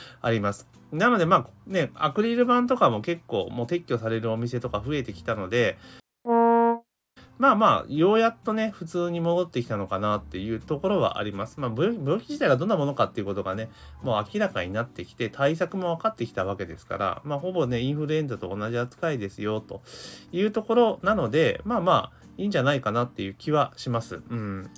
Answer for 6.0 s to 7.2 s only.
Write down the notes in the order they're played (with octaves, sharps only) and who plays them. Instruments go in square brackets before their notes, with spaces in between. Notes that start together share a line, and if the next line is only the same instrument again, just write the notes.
[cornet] A#3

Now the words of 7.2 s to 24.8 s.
まあまあ、ようやっとね、普通に戻ってきたのかなっていうところはあります。まあ病、気自体がどんなものかっていうことがね、もう明らかになってきて、対策も分かってきたわけですから、まあ、ほぼね、インフルエンザと同じ扱いですよ、というところなので、まあまあ、いいんじゃないかなっていう気はします。うん。